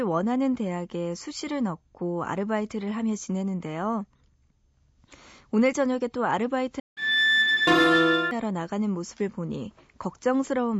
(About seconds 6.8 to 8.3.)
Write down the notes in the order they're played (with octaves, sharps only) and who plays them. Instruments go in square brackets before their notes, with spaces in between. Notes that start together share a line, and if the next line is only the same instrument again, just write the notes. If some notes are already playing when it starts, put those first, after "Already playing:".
[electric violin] A6
[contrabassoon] E3 [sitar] F4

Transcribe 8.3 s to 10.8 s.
하러 나가는 모습을 보니 걱정스러운